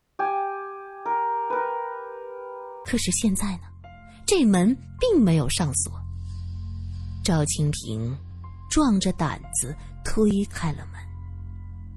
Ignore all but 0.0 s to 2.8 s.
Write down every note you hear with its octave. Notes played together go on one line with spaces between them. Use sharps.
G4 G#5
A#4
A#4 B4